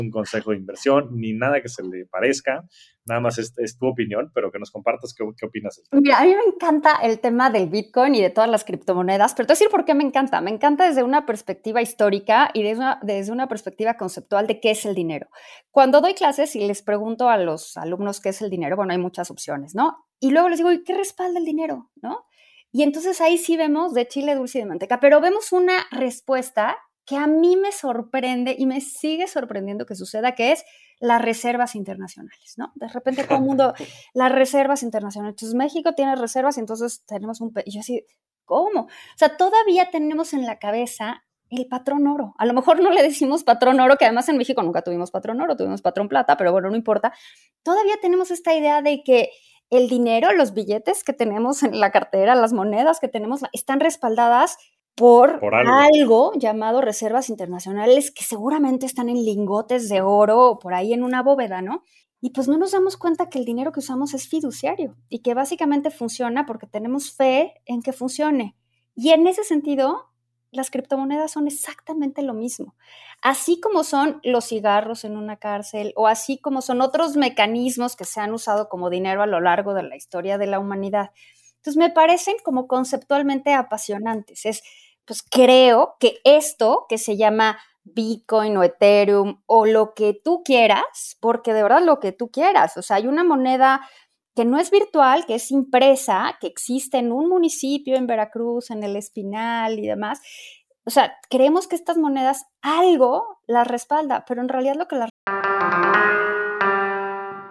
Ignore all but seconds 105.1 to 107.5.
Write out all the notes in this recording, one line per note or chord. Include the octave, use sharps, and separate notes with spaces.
G3
G3
F3
F3
G3
G#3
G3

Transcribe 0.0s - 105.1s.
un consejo de inversión ni nada que se le parezca, nada más es, tu opinión, pero que nos compartas qué, opinas. Mira, a mí me encanta el tema del Bitcoin y de todas las criptomonedas, pero te voy a decir por qué me encanta. Me encanta desde una perspectiva histórica y desde una, desde una perspectiva conceptual de qué es el dinero. Cuando doy clases y les pregunto a los alumnos qué es el dinero, bueno, hay muchas opciones, ¿no? Y luego les digo, ¿y qué respalda el dinero? ¿No? Y entonces ahí sí vemos de chile dulce y de manteca, pero vemos una respuesta que a mí me sorprende y me sigue sorprendiendo que suceda, que es las reservas internacionales, ¿no? De repente todo el mundo, las reservas internacionales. Entonces México tiene reservas y entonces tenemos un... Y yo así, ¿cómo? O sea, todavía tenemos en la cabeza el patrón oro. A lo mejor no le decimos patrón oro, que además en México nunca tuvimos patrón oro, tuvimos patrón plata, pero bueno, no importa. Todavía tenemos esta idea de que el dinero, los billetes que tenemos en la cartera, las monedas que tenemos, están respaldadas por, algo. llamado reservas internacionales que seguramente están en lingotes de oro o por ahí en una bóveda, ¿no? Y pues no nos damos cuenta que el dinero que usamos es fiduciario y que básicamente funciona porque tenemos fe en que funcione. Y en ese sentido, las criptomonedas son exactamente lo mismo. Así como son los cigarros en una cárcel o así como son otros mecanismos que se han usado como dinero a lo largo de la historia de la humanidad. Entonces me parecen como conceptualmente apasionantes. Es, pues creo que esto que se llama Bitcoin o Ethereum o lo que tú quieras, porque de verdad lo que tú quieras, o sea, hay una moneda que no es virtual, que es impresa, que existe en un municipio en Veracruz, en el Espinal y demás. O sea, creemos que estas monedas algo las respalda, pero en realidad lo que las